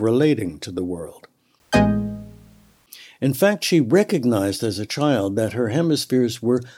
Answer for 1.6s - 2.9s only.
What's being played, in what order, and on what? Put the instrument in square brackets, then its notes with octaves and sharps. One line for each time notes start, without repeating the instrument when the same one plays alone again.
[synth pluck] A1 G#3 B3 D#5 G#5 G6